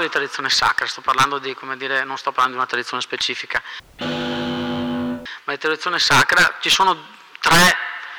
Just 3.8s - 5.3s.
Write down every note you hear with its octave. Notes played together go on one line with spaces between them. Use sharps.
B3 F4 B4 D5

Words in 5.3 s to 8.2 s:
ma di tradizione sacra, ci sono tre